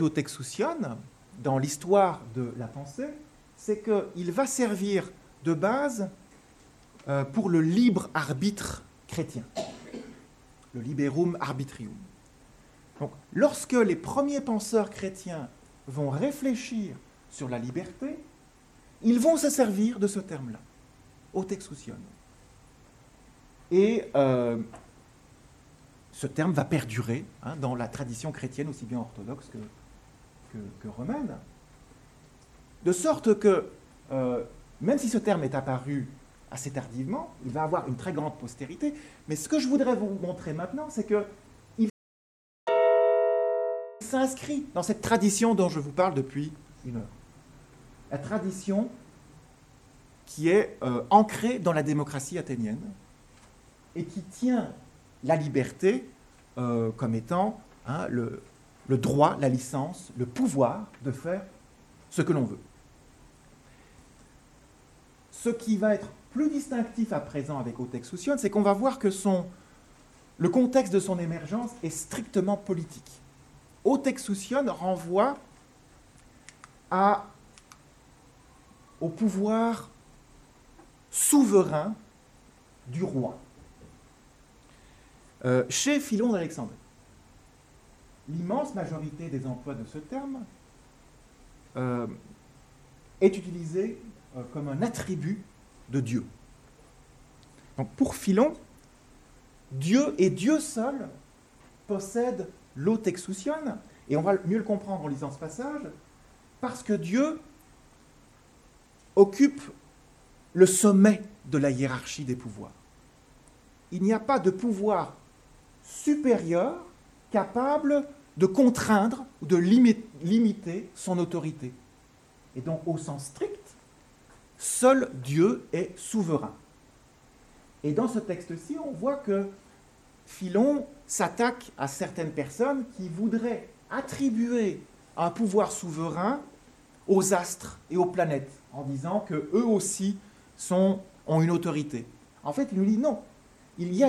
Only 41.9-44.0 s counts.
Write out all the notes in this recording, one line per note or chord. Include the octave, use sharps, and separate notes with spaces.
G#4 B4 E5 A#5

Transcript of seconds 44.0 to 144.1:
s'inscrit dans cette tradition dont je vous parle depuis une heure. La tradition qui est euh, ancrée dans la démocratie athénienne et qui tient la liberté euh, comme étant hein, le, le droit, la licence, le pouvoir de faire ce que l'on veut. Ce qui va être plus distinctif à présent avec Otex Soucion, c'est qu'on va voir que son, le contexte de son émergence est strictement politique. Otex Soucion renvoie à, au pouvoir souverain du roi. Euh, chez Philon d'Alexandrie, l'immense majorité des emplois de ce terme euh, est utilisée euh, comme un attribut de Dieu. Donc pour Philon, Dieu et Dieu seul possède l'otexousion, et on va mieux le comprendre en lisant ce passage, parce que Dieu occupe le sommet de la hiérarchie des pouvoirs. Il n'y a pas de pouvoir supérieur capable de contraindre ou de limiter son autorité. Et donc, au sens strict, seul Dieu est souverain. Et dans ce texte-ci, on voit que Philon s'attaque à certaines personnes qui voudraient attribuer un pouvoir souverain aux astres et aux planètes, en disant que eux aussi ont une autorité. En fait, il nous dit non. Il y a